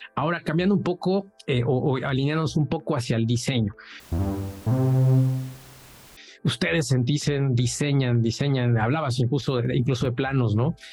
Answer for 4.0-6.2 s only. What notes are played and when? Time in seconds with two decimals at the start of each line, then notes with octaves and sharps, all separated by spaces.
4.12 E2
4.19 G2
4.66 A2
4.71 C3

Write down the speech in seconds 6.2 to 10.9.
Ustedes dicen, diseñan, diseñan, hablabas incluso de, incluso de planos, ¿no?